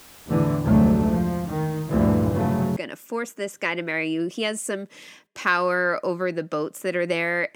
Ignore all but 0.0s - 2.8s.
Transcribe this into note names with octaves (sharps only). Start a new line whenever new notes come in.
E2 A2 D3 E3
F1 D2 G#2 F#3 A3
F3
D#3
D2 G2 A#2 D3 E3 F3
F1 C#3 F#3 A3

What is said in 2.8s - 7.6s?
going to force this guy to marry you. He has some power over the boats that are there.